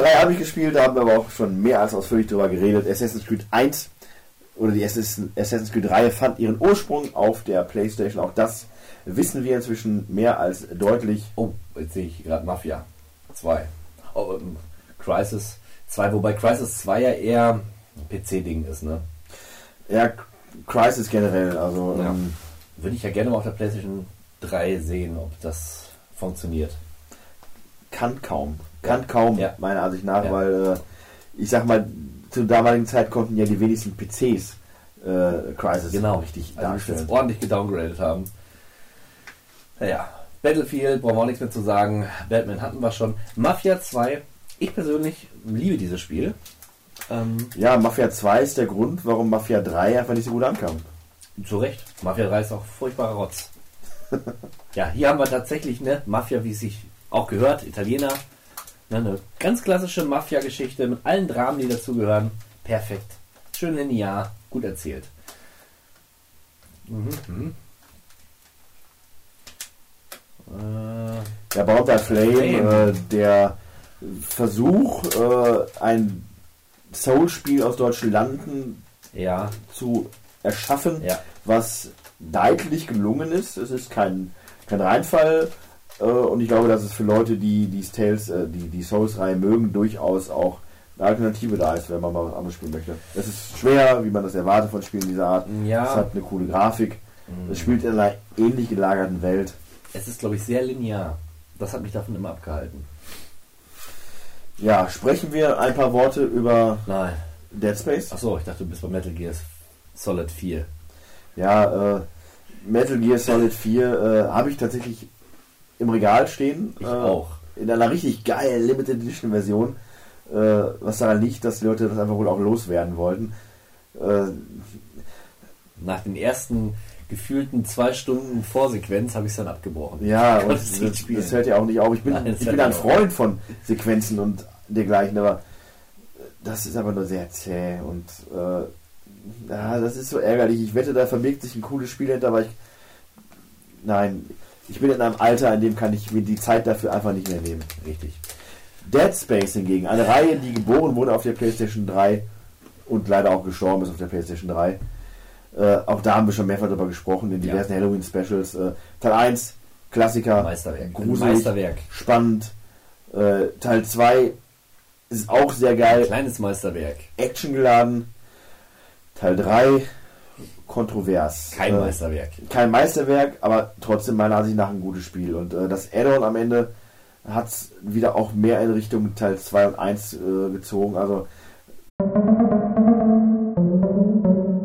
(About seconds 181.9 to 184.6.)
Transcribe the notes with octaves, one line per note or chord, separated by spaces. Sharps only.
G3
G#3
A3
A#3
G#3
A3
A#3
A3
F3
F#3
G3
G#3
A3
F#3
G3